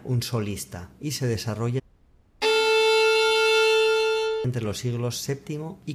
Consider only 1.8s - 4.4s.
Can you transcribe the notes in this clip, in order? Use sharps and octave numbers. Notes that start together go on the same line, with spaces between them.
A4 F6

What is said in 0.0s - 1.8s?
un solista, y se desarrolla